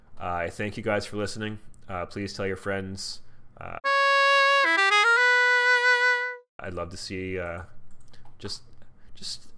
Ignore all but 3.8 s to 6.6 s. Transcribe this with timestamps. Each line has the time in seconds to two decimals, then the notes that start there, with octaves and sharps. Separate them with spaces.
3.85 C#5
4.65 E4
4.77 G4
4.91 G#4
5.04 A#4
5.18 B4